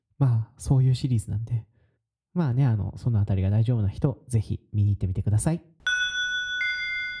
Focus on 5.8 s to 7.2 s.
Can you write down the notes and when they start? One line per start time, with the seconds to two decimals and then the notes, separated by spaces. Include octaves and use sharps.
5.87 F#6
6.61 C7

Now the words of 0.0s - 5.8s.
まあそういうシリーズなんで。まあね、あの、そのあたりが大丈夫な人、ぜひ見に行ってみてください。